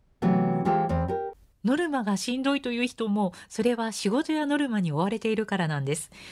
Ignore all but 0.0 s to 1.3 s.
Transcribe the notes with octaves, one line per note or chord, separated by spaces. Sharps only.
C3 E3 F#3 A3 B3
E3 G#3 F4 G4 A4 C5
E2 C4
G4 A#4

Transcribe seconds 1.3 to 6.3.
ノルマがしんどいという人も、それは仕事やノルマに追われているからなんです。